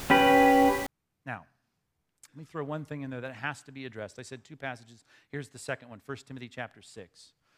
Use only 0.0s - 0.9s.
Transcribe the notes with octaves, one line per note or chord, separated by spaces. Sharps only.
C#4 G4 B4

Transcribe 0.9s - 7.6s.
Now, let me throw one thing in there that has to be addressed. I said two passages. Here's the second one 1 Timothy chapter 6.